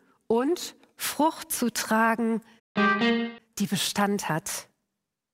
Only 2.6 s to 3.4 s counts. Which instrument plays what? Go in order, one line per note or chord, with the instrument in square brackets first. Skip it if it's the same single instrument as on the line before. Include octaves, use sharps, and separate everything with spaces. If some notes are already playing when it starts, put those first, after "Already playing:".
[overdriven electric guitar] G#3 [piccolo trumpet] G4
[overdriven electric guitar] A#3